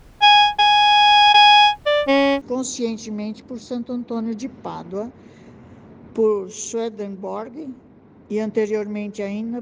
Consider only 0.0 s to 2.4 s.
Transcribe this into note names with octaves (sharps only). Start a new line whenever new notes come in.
G#5
G#5
G#5
D5
C#4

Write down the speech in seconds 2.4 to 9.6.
conscientemente por Santo Antônio de Pádua, por Swedenborg e anteriormente ainda